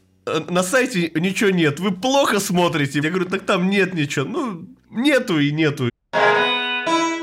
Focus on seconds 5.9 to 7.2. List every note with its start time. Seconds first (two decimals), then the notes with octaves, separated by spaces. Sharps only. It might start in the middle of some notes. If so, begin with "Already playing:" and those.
6.13 C3 G#3 A#3
6.35 B3
6.86 E4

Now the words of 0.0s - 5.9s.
Э, На сайте ничего нет, вы плохо смотрите. Я говорю, так там нет ничего. Ну, нету и нету.